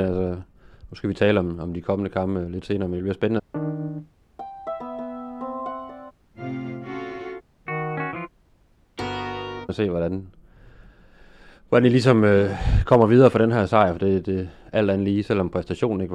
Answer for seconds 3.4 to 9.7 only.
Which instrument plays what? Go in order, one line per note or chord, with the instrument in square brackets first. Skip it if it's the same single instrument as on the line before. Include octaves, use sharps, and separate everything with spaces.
[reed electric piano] D#3 D4
[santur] G5
E5
B3
B3
C4
F#5
D5
[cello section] A2 C3 F4 F5
C#4 F4 F#4 A4
[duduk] D#3 [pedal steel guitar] F#4
[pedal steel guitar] C#4 F#4
E3 F3 F4
[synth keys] G1 [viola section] B3 [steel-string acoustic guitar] F#4 [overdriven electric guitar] A#4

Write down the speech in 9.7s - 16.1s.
at se, hvordan, hvordan I ligesom øh, kommer videre fra den her sejr, for det, det alt andet lige, selvom præstationen ikke